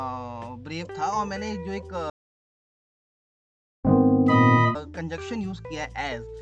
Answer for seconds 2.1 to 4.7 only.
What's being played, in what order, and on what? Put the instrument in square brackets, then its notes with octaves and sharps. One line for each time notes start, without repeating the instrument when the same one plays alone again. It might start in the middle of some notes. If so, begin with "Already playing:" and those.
[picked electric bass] G#2 G#3 B3 [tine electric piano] D#3 C4
[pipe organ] A#2 D#5 B5